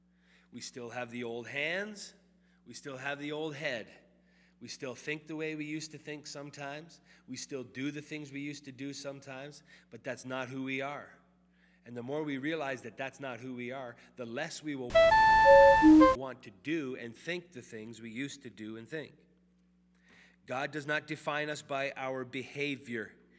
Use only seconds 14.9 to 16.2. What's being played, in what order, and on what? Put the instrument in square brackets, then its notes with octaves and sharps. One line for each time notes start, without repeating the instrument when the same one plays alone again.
[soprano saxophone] E5
A5
[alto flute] C#5
D#4
[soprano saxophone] C5